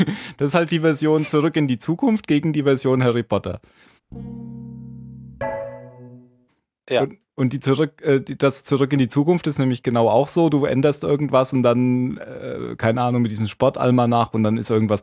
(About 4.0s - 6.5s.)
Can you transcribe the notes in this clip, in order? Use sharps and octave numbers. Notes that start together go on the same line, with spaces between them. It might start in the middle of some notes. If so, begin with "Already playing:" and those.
C2 A#3
B2 C#5 E5 A5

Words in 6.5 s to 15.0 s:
Ja. Und, und die zurück, äh, das zurück in die Zukunft ist nämlich genau auch so. Du änderst irgendwas und dann, äh, keine Ahnung, mit diesem Sportalmanach und dann ist irgendwas